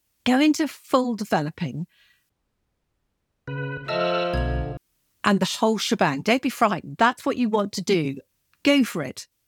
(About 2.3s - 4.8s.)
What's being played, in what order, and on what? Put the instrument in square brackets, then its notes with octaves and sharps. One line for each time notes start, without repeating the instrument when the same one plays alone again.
[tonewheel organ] C#3 B4
[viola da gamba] F3 [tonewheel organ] A4 E6 F6 [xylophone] D#5 E5 A5
[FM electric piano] B1 [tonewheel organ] D3 [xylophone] G#6 F7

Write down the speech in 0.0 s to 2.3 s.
Go into full developing